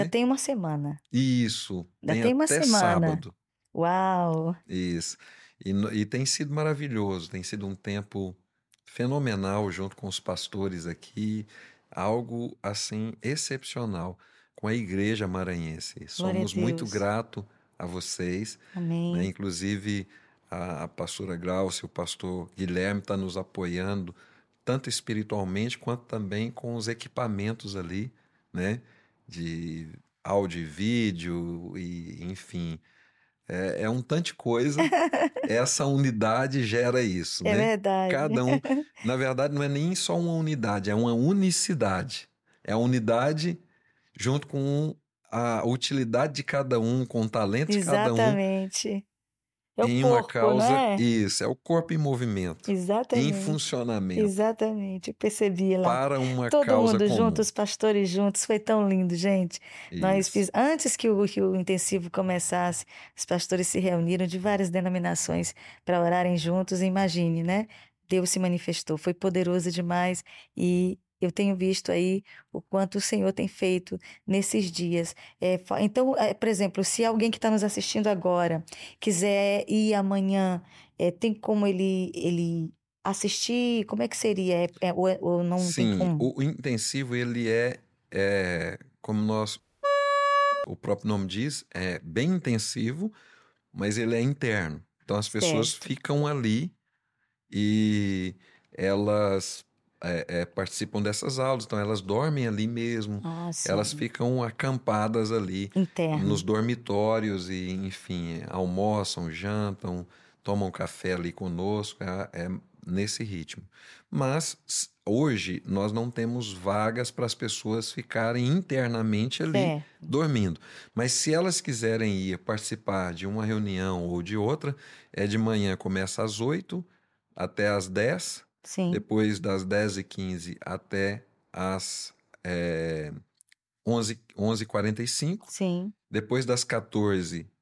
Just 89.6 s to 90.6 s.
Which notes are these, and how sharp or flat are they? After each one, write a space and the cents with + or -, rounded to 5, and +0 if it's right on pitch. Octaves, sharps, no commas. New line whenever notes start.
C#5 +40